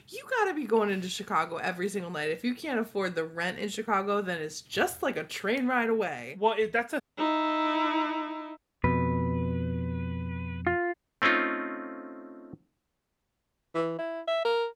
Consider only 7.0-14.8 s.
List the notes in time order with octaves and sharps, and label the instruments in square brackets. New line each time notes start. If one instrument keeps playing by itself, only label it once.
[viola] D#4 E4
[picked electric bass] F2 B2 [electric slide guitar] B4
[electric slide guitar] F4
[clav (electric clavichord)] A3 C4 C#4 D#4 F4
[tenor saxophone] E3
E4
E5
A#4